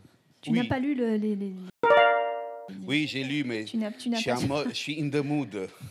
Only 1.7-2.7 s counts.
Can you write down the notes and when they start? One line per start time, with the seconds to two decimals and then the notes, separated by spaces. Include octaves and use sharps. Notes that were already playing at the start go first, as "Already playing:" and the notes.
1.83 A#4
1.90 D5
1.97 F5